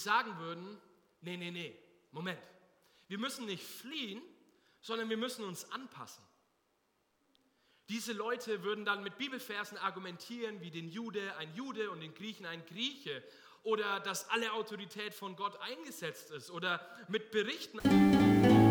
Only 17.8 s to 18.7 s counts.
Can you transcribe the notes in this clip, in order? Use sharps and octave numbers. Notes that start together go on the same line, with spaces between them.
C#4
G3 D4
C#4
A2 D4
B3
A2 C#4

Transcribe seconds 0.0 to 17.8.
sagen würden, nee, nee, nee, Moment, wir müssen nicht fliehen, sondern wir müssen uns anpassen. Diese Leute würden dann mit Bibelversen argumentieren, wie den Jude ein Jude und den Griechen ein Grieche oder dass alle Autorität von Gott eingesetzt ist oder mit Berichten